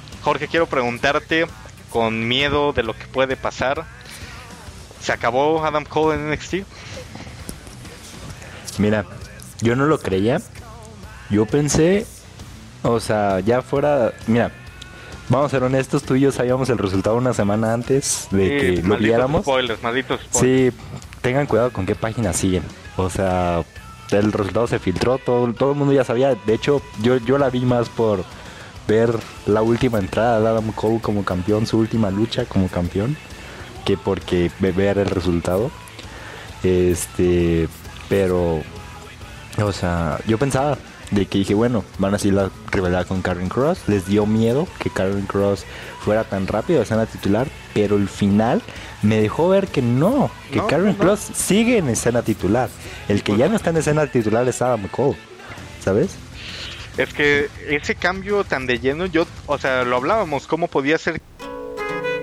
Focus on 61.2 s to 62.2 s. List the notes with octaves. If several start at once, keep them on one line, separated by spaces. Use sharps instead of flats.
A3 C#4 B4
E4 F4 G#4 B4
D3 F3
B4